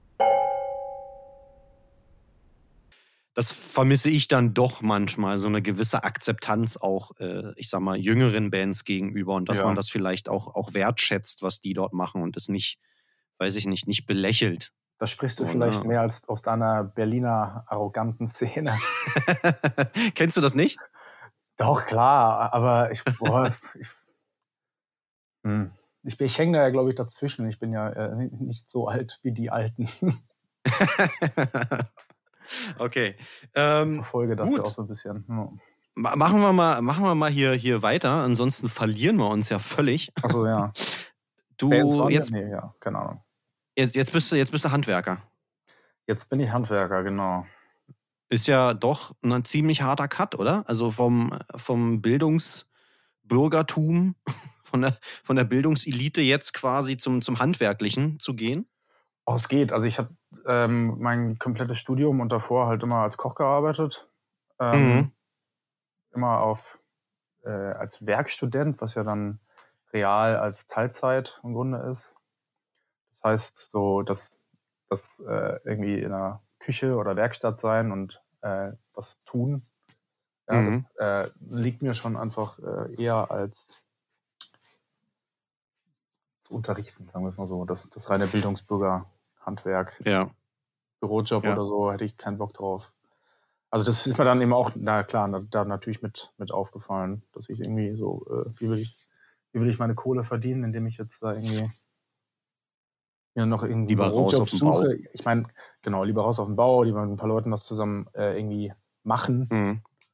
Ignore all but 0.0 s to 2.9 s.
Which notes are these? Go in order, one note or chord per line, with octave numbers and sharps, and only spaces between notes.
C5 C#5 G5 G#5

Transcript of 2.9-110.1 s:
das vermisse ich dann doch manchmal, so eine gewisse Akzeptanz auch, äh, ich sag mal, jüngeren Bands gegenüber und dass Ja. man das vielleicht auch, auch wertschätzt, was die dort machen und es nicht, weiß ich nicht, nicht belächelt. Da sprichst du Oh, vielleicht ja. mehr als aus deiner Berliner arroganten Szene. Kennst du das nicht? Doch, klar, aber ich, boah, ich, hm, ich, ich hänge da ja, glaube ich, dazwischen. Ich bin ja äh, nicht so alt wie die Alten. okay. Ähm, Verfolge das Gut. auch so ein bisschen. Ja. ma- machen wir mal, machen wir mal hier, hier weiter, ansonsten verlieren wir uns ja völlig. Achso, ja. Du, Bands jetzt, Nee, ja, keine Ahnung. jetzt, jetzt, bist du, jetzt bist du Handwerker. Jetzt bin ich Handwerker, genau. Ist ja doch ein ziemlich harter Cut, oder? Also vom, vom Bildungsbürgertum, von der, von der Bildungselite jetzt quasi zum, zum Handwerklichen zu gehen. Oh, es geht. Also ich habe ähm, mein komplettes Studium und davor halt immer als Koch gearbeitet. Ähm, Mhm. Immer auf äh, als Werkstudent, was ja dann real als Teilzeit im Grunde ist. Das heißt, so dass das äh, irgendwie in einer Küche oder Werkstatt sein und äh, was tun. Ja, Mhm. das äh, liegt mir schon einfach äh, eher als zu unterrichten, sagen wir es mal so. Das, das reine Bildungsbürgerhandwerk, Ja. Bürojob Ja. oder so, hätte ich keinen Bock drauf. Also das ist mir dann eben auch, na klar, da, da natürlich mit, mit aufgefallen, dass ich irgendwie so, äh, wie will ich, wie will ich meine Kohle verdienen, indem ich jetzt da irgendwie mir noch irgendwie Lieber auf den Bau. suche. Ich meine, genau, lieber raus auf den Bau, lieber mit ein paar Leuten was zusammen äh, irgendwie machen, Mhm.